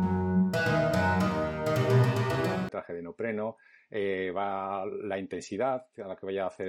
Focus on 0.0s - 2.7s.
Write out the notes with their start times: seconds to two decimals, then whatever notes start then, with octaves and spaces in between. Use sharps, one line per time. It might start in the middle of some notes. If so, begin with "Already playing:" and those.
Already playing: F#2 F#3
0.53 E3
0.66 D#2 D#3
0.93 F#2 F#3
1.20 D#2 D#3
1.66 D#3
1.76 C3
1.90 B2
2.04 C3
2.16 C3
2.30 E2 E3
2.44 F#3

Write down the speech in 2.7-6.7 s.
traje de neopreno. Eh, va la intensidad a la que vaya a hacer